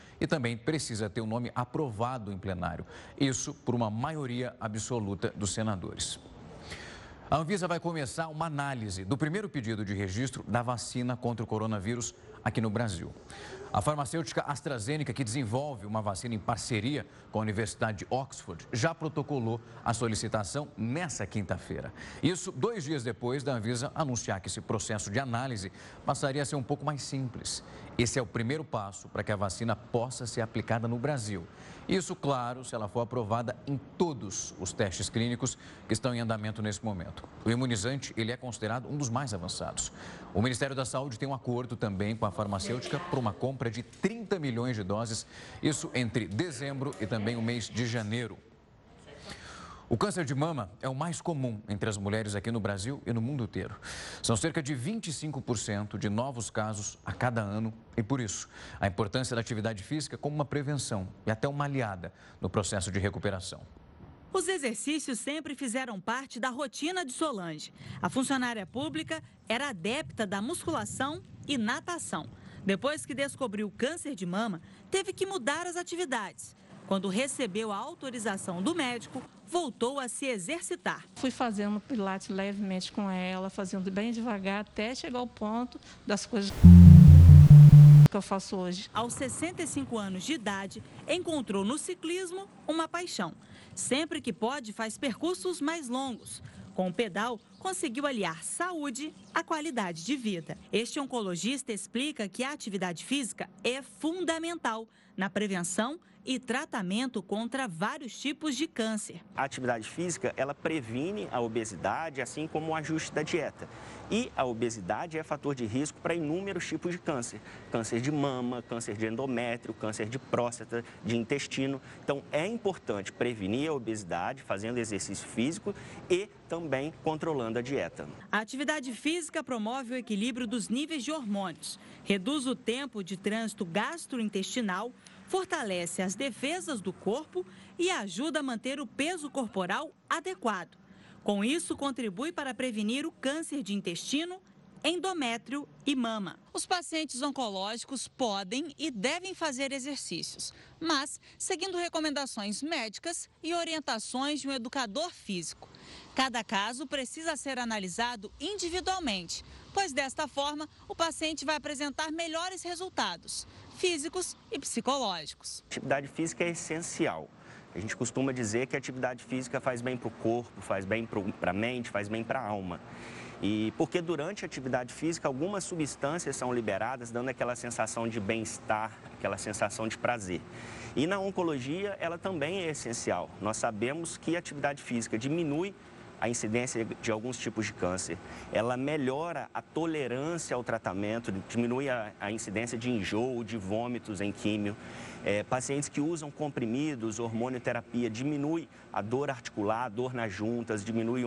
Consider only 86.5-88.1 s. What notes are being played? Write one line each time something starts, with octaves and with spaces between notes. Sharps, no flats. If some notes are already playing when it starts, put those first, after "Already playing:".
F2 F3
D3
F2
D3
D3
D3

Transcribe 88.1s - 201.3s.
que eu faço hoje. Aos 65 anos de idade, encontrou no ciclismo uma paixão. Sempre que pode, faz percursos mais longos. Com o pedal, conseguiu aliar saúde à qualidade de vida. Este oncologista explica que a atividade física é fundamental na prevenção e tratamento contra vários tipos de câncer. A atividade física, ela previne a obesidade, assim como o ajuste da dieta. E a obesidade é fator de risco para inúmeros tipos de câncer. Câncer de mama, câncer de endométrio, câncer de próstata, de intestino. Então, é importante prevenir a obesidade fazendo exercício físico e também controlando a dieta. A atividade física promove o equilíbrio dos níveis de hormônios, reduz o tempo de trânsito gastrointestinal, fortalece as defesas do corpo e ajuda a manter o peso corporal adequado. Com isso, contribui para prevenir o câncer de intestino, endométrio e mama. Os pacientes oncológicos podem e devem fazer exercícios, mas seguindo recomendações médicas e orientações de um educador físico. Cada caso precisa ser analisado individualmente pois desta forma o paciente vai apresentar melhores resultados físicos e psicológicos. Atividade física é essencial. A gente costuma dizer que a atividade física faz bem para o corpo, faz bem para a mente, faz bem para a alma. E porque durante a atividade física algumas substâncias são liberadas, dando aquela sensação de bem-estar, aquela sensação de prazer. E na oncologia ela também é essencial. Nós sabemos que a atividade física diminui a incidência de alguns tipos de câncer. Ela melhora a tolerância ao tratamento, diminui a, a incidência de enjoo, de vômitos em químio. É, pacientes que usam comprimidos, hormonioterapia, diminui a dor articular, a dor nas juntas, diminui